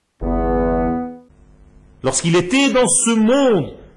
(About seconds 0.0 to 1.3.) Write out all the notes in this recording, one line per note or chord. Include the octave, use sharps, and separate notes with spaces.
G1 E2 B3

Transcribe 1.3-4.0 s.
lorsqu'il était dans ce monde